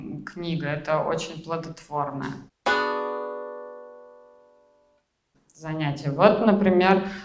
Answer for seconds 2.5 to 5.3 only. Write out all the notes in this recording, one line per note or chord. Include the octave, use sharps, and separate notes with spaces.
B3 D4 F#4 G#4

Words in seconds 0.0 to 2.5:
книга. Это очень плодотворное